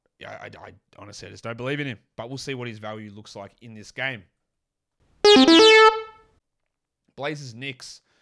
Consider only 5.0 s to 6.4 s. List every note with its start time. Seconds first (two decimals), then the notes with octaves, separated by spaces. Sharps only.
5.25 G#4
5.36 C4
5.48 E4
5.59 A4